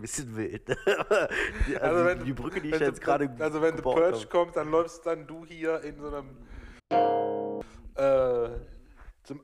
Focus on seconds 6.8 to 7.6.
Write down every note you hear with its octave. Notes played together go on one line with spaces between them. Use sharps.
G#2 C#3 A#3